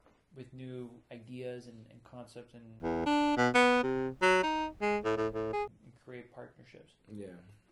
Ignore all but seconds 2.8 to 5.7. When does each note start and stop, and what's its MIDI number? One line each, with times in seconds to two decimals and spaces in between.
2.82 3.04 40
3.06 3.33 62
3.37 3.49 47
3.54 3.82 59
3.83 4.08 48
4.22 4.38 54
4.43 4.66 63
4.81 4.97 56
5.04 5.13 45
5.17 5.27 45
5.32 5.50 45
5.53 5.64 68